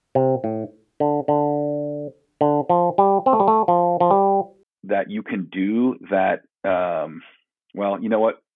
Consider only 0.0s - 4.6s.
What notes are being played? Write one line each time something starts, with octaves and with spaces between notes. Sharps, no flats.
C3
A2
D3
D3
D3
F3
G3
C4
A3
G3
A3
F3
F3
G3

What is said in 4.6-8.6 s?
that you can do that. Um, well, you know what?